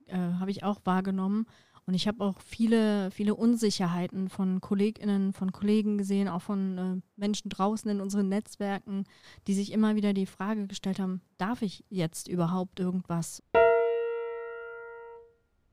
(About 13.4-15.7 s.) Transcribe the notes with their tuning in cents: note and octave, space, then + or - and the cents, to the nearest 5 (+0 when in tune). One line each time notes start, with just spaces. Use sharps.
A#4 +0 E5 +30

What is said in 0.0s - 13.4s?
Äh, habe ich auch wahrgenommen. Und ich habe auch viele, viele Unsicherheiten von KollegInnen, von Kollegen gesehen, auch von äh, Menschen draußen in unseren Netzwerken, die sich immer wieder die Frage gestellt haben, darf ich jetzt überhaupt irgendwas?